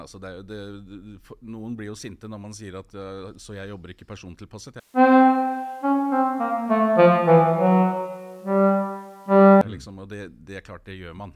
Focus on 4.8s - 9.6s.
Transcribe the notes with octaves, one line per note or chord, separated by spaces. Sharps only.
C4
C#4
C4
A#3
A3
F3
E3
F#3
G3
G3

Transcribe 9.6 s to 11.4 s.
Jeg, mm. liksom, og det, det, er klart, det gjør man.